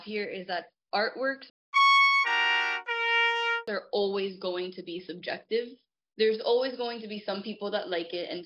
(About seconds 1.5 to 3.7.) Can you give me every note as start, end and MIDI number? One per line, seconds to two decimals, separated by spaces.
1.75 2.22 85
2.25 2.76 62
2.25 2.76 66
2.25 2.76 67
2.25 2.76 70
2.25 2.76 82
2.89 3.58 70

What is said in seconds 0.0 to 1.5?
here is that artworks